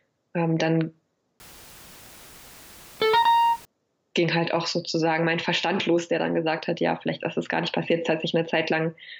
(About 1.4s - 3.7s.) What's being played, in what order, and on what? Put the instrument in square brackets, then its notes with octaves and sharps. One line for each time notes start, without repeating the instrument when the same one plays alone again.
[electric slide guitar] A4
A#5
A#5